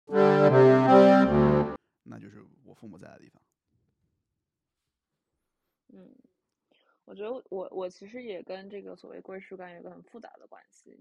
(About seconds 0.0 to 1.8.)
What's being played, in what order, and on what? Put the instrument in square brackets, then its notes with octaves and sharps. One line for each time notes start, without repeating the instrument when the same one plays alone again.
[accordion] D3 G3
C3
G3 C4
D2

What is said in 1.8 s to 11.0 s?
那就是我父母在的地方。嗯，我觉得我我其实也跟这个所谓归属感有个很复杂的关系。